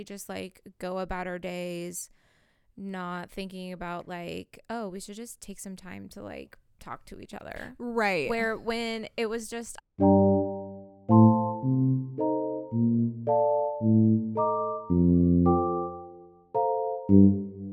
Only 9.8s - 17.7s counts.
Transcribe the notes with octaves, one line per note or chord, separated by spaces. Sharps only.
G2 D4 G4 D5 G5 A#5
A2 C5 F5 A5 C6
C3
D#4 A4 C5 D#5 A#5
A#2
A4 D5 F5 A5
A2
A4 D#5 A#5 D6
F2
F4 A4 C5 G5 D6
A4 C5 F5 A#5
G2